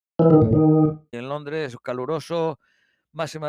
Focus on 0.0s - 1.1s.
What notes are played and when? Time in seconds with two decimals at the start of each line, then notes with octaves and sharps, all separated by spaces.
0.19 E3
0.30 D#3
0.42 A2
0.53 D#3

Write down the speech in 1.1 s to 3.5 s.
en Londres. Caluroso, máxima